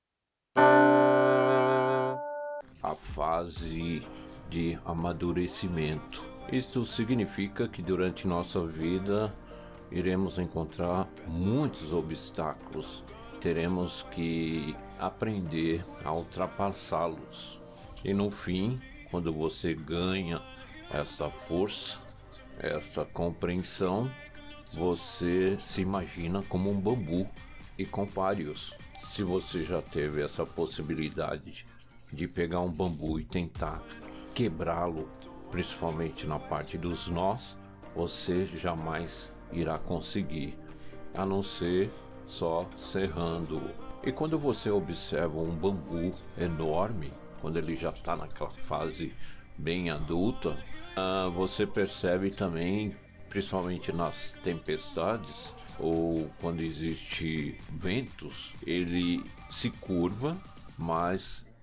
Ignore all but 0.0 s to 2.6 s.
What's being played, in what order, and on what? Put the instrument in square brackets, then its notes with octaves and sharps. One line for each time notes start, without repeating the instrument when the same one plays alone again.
[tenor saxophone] C3 [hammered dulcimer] D4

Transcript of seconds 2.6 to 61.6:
a fase de amadurecimento. Isto significa que durante nossa vida iremos encontrar muitos obstáculos. Teremos que aprender a ultrapassá-los. E no fim, quando você ganha essa força, essa compreensão, você se imagina como um bambu e compare-os. Se você já teve essa possibilidade de pegar um bambu e tentar quebrá-lo, principalmente na parte dos nós, você jamais irá conseguir, a não ser só serrando. E quando você observa um bambu enorme, quando ele já está naquela fase bem adulta, uh, você percebe também, principalmente nas tempestades ou quando existe ventos, ele se curva, mas